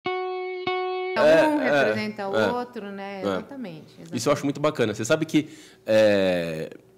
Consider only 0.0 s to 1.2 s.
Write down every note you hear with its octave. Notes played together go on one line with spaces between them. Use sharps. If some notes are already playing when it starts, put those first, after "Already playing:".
F#4
F#4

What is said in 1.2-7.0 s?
político. Um, é, representa é, outro, né? É. Exatamente, exatamente, Isso eu acho muito bacana. Você sabe que é,